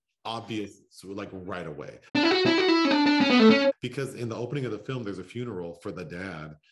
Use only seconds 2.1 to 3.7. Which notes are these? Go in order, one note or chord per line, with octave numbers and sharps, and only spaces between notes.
D4
E4
F#4
E4
F#4
E4
C#4
D4
D4
C#4
B3
A3
C#4